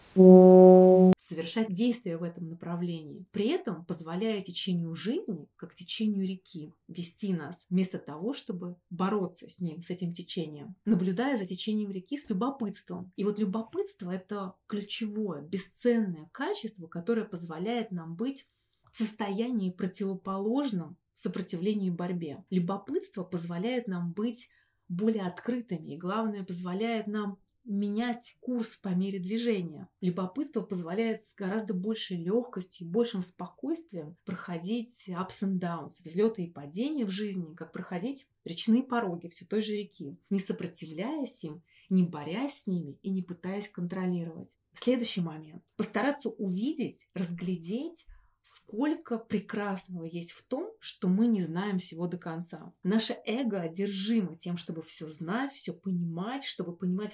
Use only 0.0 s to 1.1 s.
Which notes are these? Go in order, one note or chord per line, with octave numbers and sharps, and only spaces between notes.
F#3